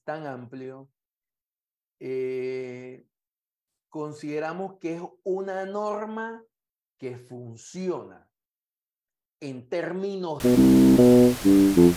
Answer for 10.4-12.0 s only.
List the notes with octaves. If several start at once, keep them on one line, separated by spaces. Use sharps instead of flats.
B2
C2
B2
G2
F2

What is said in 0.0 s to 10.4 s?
tan amplio, eh, consideramos que es una norma que funciona en términos